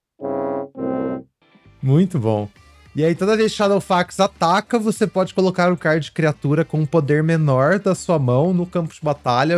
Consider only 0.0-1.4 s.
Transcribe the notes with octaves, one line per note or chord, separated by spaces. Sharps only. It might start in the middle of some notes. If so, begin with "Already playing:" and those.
G2 C#3 C4 E4
C2 F#2 A2 C4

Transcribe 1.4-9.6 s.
muito bom. E aí, toda vez que Shadowfax ataca, você pode colocar o card de criatura com um poder menor da sua mão no campo de batalha,